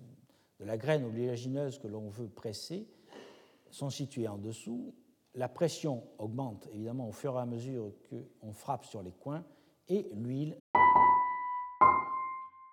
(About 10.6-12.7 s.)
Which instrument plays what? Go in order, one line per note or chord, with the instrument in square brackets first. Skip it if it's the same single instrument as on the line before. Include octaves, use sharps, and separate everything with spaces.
[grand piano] B5
B5
C6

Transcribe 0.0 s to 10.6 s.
de, la graine oléagineuse que l'on veut presser sont situés en dessous la pression augmente évidemment au fur et à mesure qu'on frappe sur les coins et l'huile